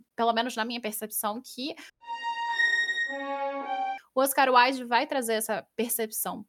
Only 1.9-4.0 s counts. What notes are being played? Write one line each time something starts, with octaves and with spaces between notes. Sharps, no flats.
A#5
A#6
C#4
G5